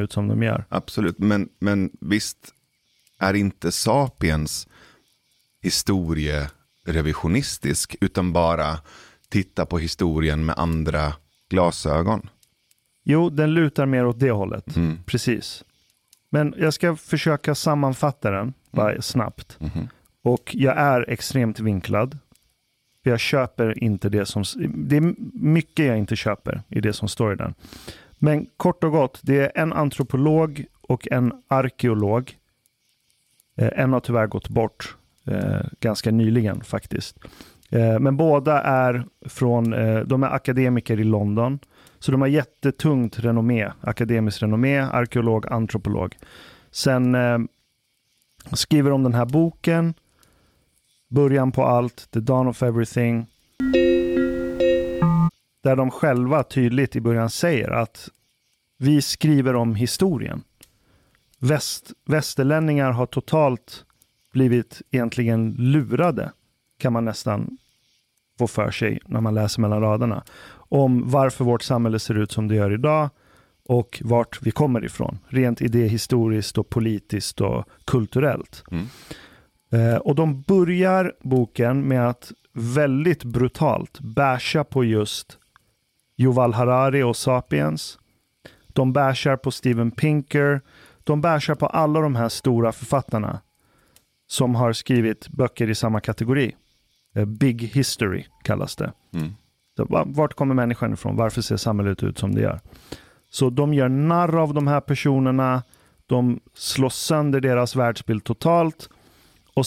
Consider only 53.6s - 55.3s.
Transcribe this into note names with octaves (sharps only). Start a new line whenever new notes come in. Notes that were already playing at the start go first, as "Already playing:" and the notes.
Already playing: C4
F4 C5
C4
F4 C5
E3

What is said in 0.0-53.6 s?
ut som de gör? Absolut, men, men visst är inte Sapiens historierevisionistisk, utan bara titta på historien med andra glasögon. Jo, den lutar mer åt det hållet. Mm. Precis. Men jag ska försöka sammanfatta den bara mm. snabbt. Mm. Och jag är extremt vinklad. För jag köper inte det som... Det är mycket jag inte köper i det som står i den. Men kort och gott, det är en antropolog och en arkeolog. Eh, en har tyvärr gått bort eh, ganska nyligen faktiskt. Eh, men båda är från, eh, de är akademiker i London. Så de har jättetungt renommé, akademiskt renommé, arkeolog, antropolog. Sen eh, skriver de den här boken början på allt, the dawn of everything,